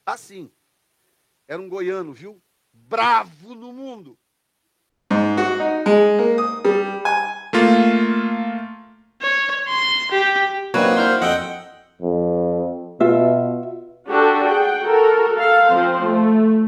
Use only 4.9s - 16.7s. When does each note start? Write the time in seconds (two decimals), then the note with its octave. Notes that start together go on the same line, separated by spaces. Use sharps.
5.11 G#2
5.37 F#4
5.60 D#4
5.86 G#3
6.19 A#3
6.38 D#6
6.65 G3
7.05 G#5
7.53 A3 A#3 F4
9.22 C#5
9.68 C6
10.11 G4
10.74 F#3 A#3 C4 D4 D#4 F#4 B4 C#5
10.97 D4 E4 C5 C6 F6 G6
11.22 F2 D#5 F#5 G5 E6 G7
12.01 F2
13.00 B2 F4 E5
14.07 D4 F#4 G4 A4
14.45 G#4 F#5 G5
14.83 F#4 A4 A#4
15.35 A4 F5
15.69 F3 C4 C5
16.04 A3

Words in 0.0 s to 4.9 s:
Assim. Era um goiano, viu? Bravo no mundo.